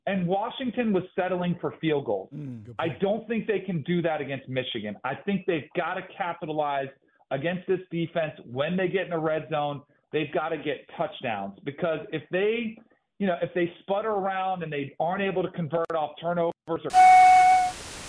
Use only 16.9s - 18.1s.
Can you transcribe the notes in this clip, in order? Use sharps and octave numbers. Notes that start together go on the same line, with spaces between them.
F#5